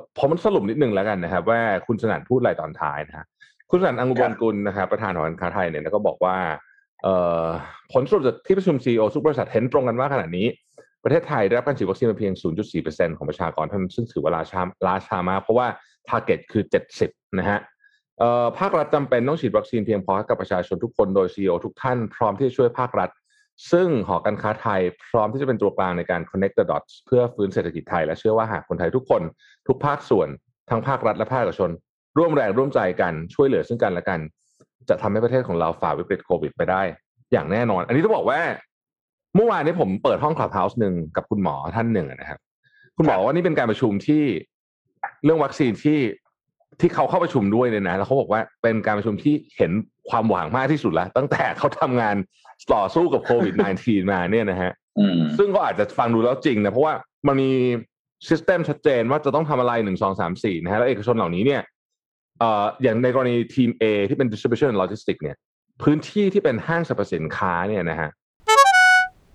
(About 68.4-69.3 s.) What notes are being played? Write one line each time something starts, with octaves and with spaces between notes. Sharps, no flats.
A4
C#5
G5
F#5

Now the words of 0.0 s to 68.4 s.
ผมสรุปนิดนึงแล้วกันนะครับ ว่าคุณสนั่นพูดอะไรตอนท้ายนะฮะคุณสนั่นอังอุบลกุลนะครับประธานหอการค้าไทยเนี่ยก็บอกว่าเอ่อผลสรุปจากที่ประชุมซีโอทุกบริษัทเห็นตรงกันว่าขณะนี้ประเทศไทยได้รับการฉีดวัคซีนมาเพียง 0.4%ของประชากรเท่านั้นซึ่งถือว่าล้าช้าล้าช้ามากเพราะว่า target คือ 70 นะฮะ เอ่อภาครัฐจำเป็นต้องฉีดวัคซีนเพียงพอให้กับประชาชนทุกคนโดยซีโอทุกท่านพร้อมที่จะช่วยภาครัฐ ซึ่งหอการค้าไทยพร้อมที่จะเป็นตัวกลางในการ connect the dots เพื่อฟื้นเศรษฐกิจไทย และเชื่อว่าหากคนไทยทุกคน ทุกภาคส่วนทั้งภาครัฐและภาคเอกชนร่วมแรงร่วมใจกันช่วยเหลือซึ่งกันและกันจะทำให้ประเทศของเราฝ่าวิกฤตโควิดไปได้อย่างแน่นอน อันนี้ต้องบอกว่าเมื่อวานนี้ผมเปิดห้องคลับเฮาส์หนึ่งกับคุณหมอท่านหนึ่งนะครับคุณหมอว่านี่เป็นการประชุมที่เรื่องวัคซีนที่ที่เขาเข้าประชุมด้วยเนี่ยนะแล้วเขาบอกว่าเป็นการประชุมที่เห็นความหวังมากที่สุดแล้วตั้งแต่เขาทำงาน ต่อสู้กับโควิด -19 มาเนี่ยนะฮะอืมซึ่งก็อาจจะฟังดูแล้วจริงนะเพราะว่า มันมี system ชัดเจนว่าจะต้องทำอะไรหนึ่งสองสามสี่นะฮะแล้วเอกชนเหล่านี้เนี่ย เอ่ออย่างในกรณีทีม A ที่เป็น distribution and logistics เนี่ย พื้นที่ที่เป็นห้างสรรพสินค้าเนี่ยนะฮะ